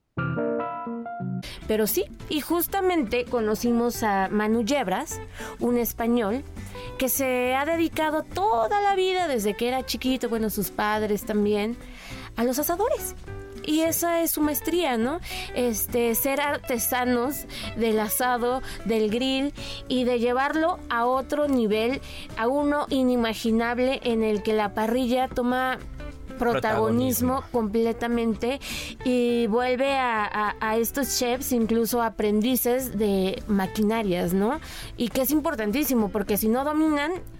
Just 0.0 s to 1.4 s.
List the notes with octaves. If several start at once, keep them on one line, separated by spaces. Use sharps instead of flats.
F2 C3 E3 C4 D6 F6
A#3 D4 A#4 D5 E5
F5 B5 E6
A#3
F5
C3 F#3